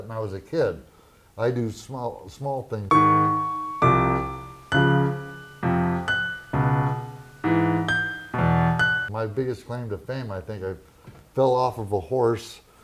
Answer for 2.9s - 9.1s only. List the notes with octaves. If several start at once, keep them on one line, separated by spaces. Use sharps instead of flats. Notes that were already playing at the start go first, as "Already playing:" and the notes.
G#2 D#3 C#6
C2 C3 F3 D6
C#2 C#3 F3 F#6
F2 C3 F3
F#6
C#2 B2
G#2 E3
G6
E2 B2
F#6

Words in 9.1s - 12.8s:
My biggest claim to fame, I think, I fell off of a horse